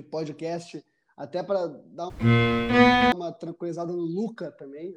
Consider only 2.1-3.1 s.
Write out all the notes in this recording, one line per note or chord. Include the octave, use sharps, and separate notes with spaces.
A#2
B3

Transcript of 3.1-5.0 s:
uma tranquilizada no Luca também,